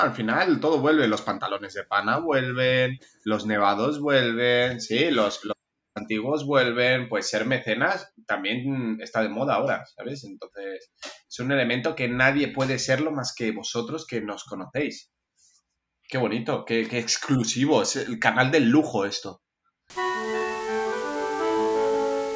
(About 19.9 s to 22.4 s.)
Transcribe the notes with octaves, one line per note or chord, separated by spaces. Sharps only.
F#4 B5
A3
B5
F#4 A5
A4
A3 G5
G4
B4
D4
A4
G4
E4 A4
A3
C#4
C#4
A4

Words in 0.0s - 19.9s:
Al final todo vuelve. Los pantalones de pana vuelven, los nevados vuelven, sí, los, antiguos vuelven. Pues ser mecenas también está de moda ahora, ¿sabes? Entonces, es un elemento que nadie puede serlo más que vosotros que nos conocéis. Qué bonito, qué, qué exclusivo, es el canal del lujo esto.